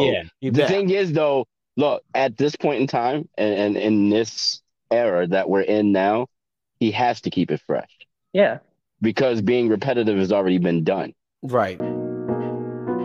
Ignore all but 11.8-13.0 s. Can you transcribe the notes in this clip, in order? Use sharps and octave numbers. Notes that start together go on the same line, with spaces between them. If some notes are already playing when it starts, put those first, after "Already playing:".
Already playing: B2 F#3 A#3 D#4
B2 A#3 D#4 G#4
F#3 B3 F4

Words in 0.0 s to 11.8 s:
yeah. The bet. thing is though, look, at this point in time and, and in this era that we're in now, he has to keep it fresh Yeah, because being repetitive has already been done. right.